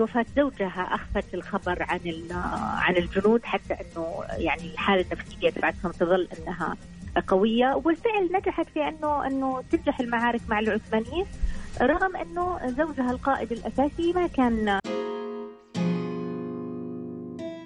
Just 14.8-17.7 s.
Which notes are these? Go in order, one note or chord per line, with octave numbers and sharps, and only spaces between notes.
A#3 E4 F#4 G#4 C5 A#5
G2 B2 F3 G#4
E4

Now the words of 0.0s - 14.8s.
وفاة زوجها أخفت الخبر عن عن الجنود حتى أنه يعني الحالة النفسية تبعتهم تظل أنها قوية وبالفعل نجحت في أنه أنه تنجح المعارك مع العثمانيين رغم أنه زوجها القائد الأساسي ما كان